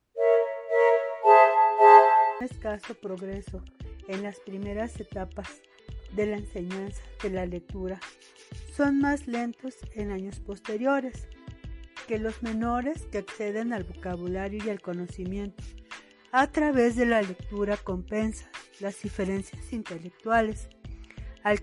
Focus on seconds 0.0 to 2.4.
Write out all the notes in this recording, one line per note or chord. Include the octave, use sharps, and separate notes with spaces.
A#4 C#5 E5
A#4 C#5 E5
G#4 C5 E5 A5
G#4 C5 E5 A5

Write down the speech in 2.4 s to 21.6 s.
escaso progreso en las primeras etapas de la enseñanza de la lectura son más lentos en años posteriores que los menores que acceden al vocabulario y al conocimiento a través de la lectura compensa las diferencias intelectuales. Al